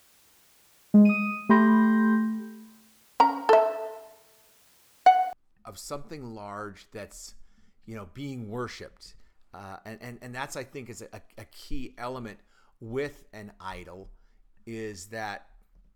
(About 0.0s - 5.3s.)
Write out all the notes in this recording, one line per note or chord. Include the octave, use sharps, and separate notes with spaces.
G#3
D#6 D#7
A3 G4 B5 C6 G6 A#6
C#4 A#5
A4 E5
F#5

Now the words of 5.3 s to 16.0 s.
of something large that's you know being worshipped, uh, and and and that's I think is a, a key element with an idol is that